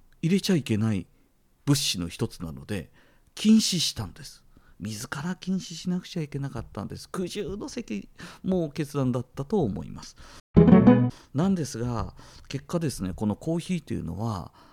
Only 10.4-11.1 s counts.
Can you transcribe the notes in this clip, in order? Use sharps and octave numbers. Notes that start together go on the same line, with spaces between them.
E2 E3 G#3
B3
F#3 A3
B2
G#3 B3